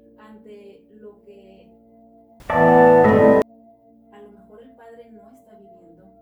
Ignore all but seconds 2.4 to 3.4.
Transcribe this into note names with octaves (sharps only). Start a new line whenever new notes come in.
A2 E3 B3 D5 E5 A5
A2 D3 G3 A3 C4 B4 D#5 E5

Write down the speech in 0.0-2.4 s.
ante lo que